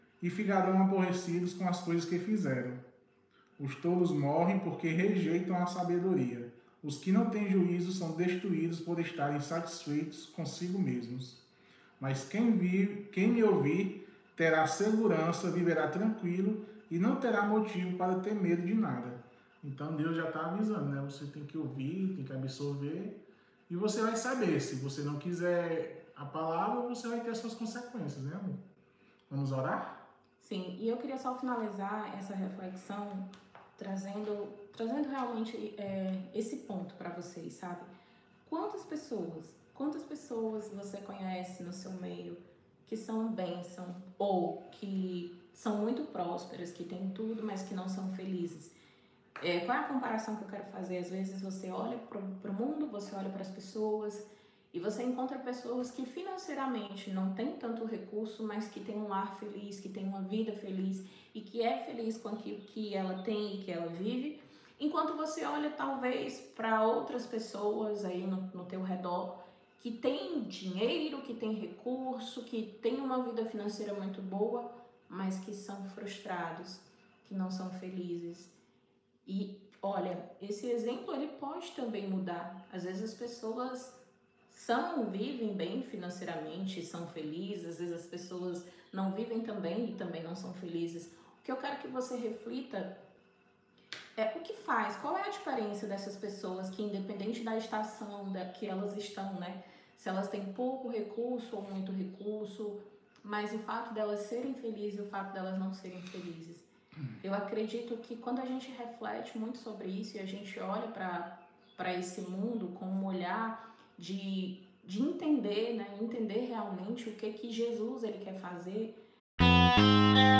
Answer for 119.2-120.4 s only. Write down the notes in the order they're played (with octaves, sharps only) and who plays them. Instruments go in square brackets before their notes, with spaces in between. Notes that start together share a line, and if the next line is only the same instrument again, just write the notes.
[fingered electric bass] F2 [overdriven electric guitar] B3
[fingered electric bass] G#2 [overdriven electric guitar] C4
[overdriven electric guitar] C4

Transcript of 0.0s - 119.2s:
e ficarão aborrecidos com as coisas que fizeram. Os tolos morrem porque rejeitam a sabedoria. Os que não têm juízo são destruídos por estarem satisfeitos consigo mesmos. Mas quem, vir, quem me ouvir terá segurança, viverá tranquilo e não terá motivo para ter medo de nada. Então Deus já está avisando, né? Você tem que ouvir, tem que absorver e você vai saber. Se você não quiser a palavra, você vai ter as suas consequências, né, amor? Vamos orar? Sim, e eu queria só finalizar essa reflexão trazendo, trazendo realmente é, esse ponto para vocês, sabe? Quantas pessoas, quantas pessoas você conhece no seu meio que são bênção ou que são muito prósperas, que têm tudo, mas que não são felizes? É, qual é a comparação que eu quero fazer? Às vezes você olha para o mundo, você olha para as pessoas e você encontra pessoas que financeiramente não têm tanto recurso, mas que têm um lar feliz, que têm uma vida feliz e que é feliz com aquilo que ela tem e que ela vive. Enquanto você olha talvez para outras pessoas aí no, no teu redor que têm dinheiro, que têm recurso, que têm uma vida financeira muito boa, mas que são frustrados, que não são felizes. E olha, esse exemplo ele pode também mudar. Às vezes as pessoas são, vivem bem financeiramente, são felizes, às vezes as pessoas não vivem também e também não são felizes. O que eu quero que você reflita é o que faz, qual é a diferença dessas pessoas que, independente da estação da que elas estão, né? Se elas têm pouco recurso ou muito recurso, mas o fato delas serem felizes e o fato delas não serem felizes. Eu acredito que quando a gente reflete muito sobre isso e a gente olha para esse mundo com um olhar de, de entender, né? Entender realmente o que que Jesus ele quer fazer,